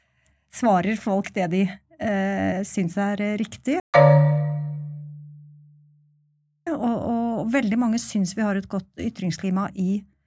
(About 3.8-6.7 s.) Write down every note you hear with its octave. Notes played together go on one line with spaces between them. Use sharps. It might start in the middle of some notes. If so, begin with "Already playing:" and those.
D3 C#5 D5 F5 A#5 D6